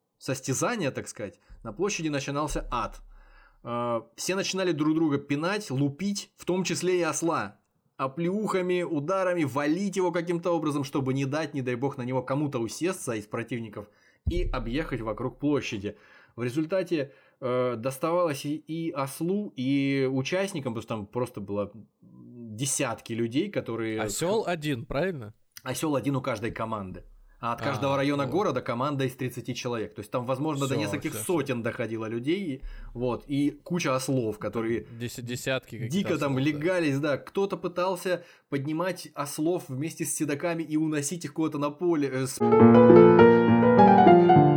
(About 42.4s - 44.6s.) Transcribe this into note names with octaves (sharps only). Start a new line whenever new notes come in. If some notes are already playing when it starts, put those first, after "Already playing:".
Already playing: A#2 G#4
A4
A#2
B4
F3
A4
A#2 A#4
A#2
B4
G3 G#5
G5
F#5
F3 F5
F#5
D3